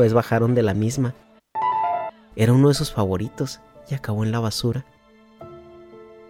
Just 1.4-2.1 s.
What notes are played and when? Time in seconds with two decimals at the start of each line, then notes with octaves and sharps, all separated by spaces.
1.55 A5
1.62 B5
1.72 A5
1.83 F5
1.93 E5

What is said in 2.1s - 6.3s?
Era uno de sus favoritos y acabó en la basura.